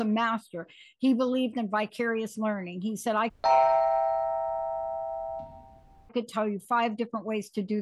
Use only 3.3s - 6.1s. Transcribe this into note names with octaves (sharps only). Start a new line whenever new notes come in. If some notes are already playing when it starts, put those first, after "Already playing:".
E5 G5 A#5